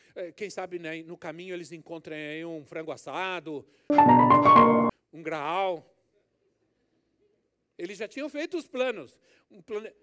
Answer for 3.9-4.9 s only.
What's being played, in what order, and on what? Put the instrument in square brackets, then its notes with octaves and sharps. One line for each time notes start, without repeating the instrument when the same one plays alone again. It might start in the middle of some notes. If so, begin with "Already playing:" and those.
Already playing: [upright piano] D4
A5
B2 A#5
B5
D4 C6
C#6
A#3 C6